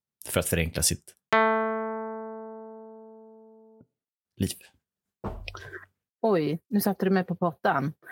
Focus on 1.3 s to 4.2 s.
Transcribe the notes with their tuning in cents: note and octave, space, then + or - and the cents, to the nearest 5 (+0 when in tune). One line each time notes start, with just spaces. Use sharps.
A3 +10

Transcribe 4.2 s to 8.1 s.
liv. Oj, nu satte du mig på pottan.